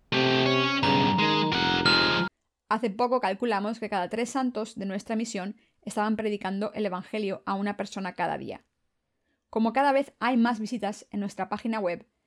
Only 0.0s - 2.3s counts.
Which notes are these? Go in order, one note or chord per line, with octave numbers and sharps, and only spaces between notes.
C3 A3 G4
C#4 C#5
B1 G2 C#3 A#5
D#3 G#3
F1 A#4 F#5
F3 G#3 F6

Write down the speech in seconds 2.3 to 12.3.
Hace poco calculamos que cada tres santos de nuestra misión estaban predicando el Evangelio a una persona cada día. Como cada vez hay más visitas en nuestra página web,